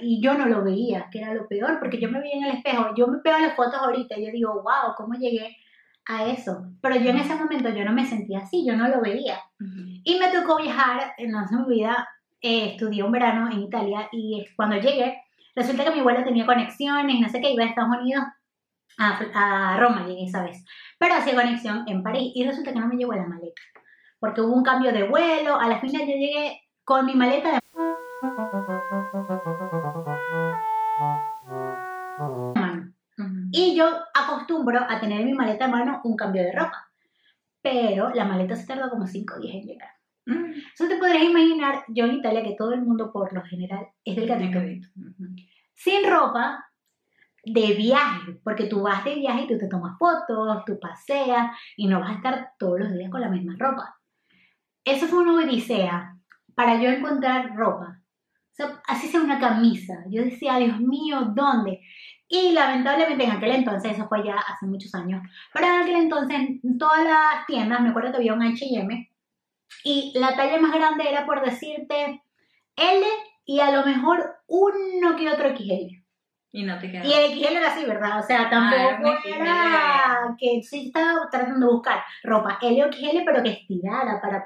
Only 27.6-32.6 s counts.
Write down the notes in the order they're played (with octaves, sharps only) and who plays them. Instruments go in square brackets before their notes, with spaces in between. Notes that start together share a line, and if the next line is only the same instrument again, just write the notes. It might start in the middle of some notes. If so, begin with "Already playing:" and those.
[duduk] E4 [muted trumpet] B4
[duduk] C4 [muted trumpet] B4
[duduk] A3
G3
[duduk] F#3 [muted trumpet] C5
[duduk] G3
[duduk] G3 [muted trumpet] C5
[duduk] F#3
E3
F#3
E3
D3
E3
[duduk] D3 [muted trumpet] B4
[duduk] E3
[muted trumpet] A4
[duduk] D3
[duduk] C3 [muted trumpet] F#4
[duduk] D3
C3
B2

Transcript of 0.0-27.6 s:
Y yo no lo veía, que era lo peor, porque yo me veía en el espejo. Yo me pego las fotos ahorita y yo digo, wow, ¿cómo llegué a eso? Pero yo en ese momento yo no me sentía así, yo no lo veía. Ujú. Y me tocó viajar, no se me olvida, eh, estudié un verano en Italia y cuando llegué, resulta que mi abuela tenía conexiones, no sé qué, iba a Estados Unidos, a, a Roma llegué esa vez, pero hacía conexión en París y resulta que no me llevó la maleta, porque hubo un cambio de vuelo, a la final yo llegué con mi maleta de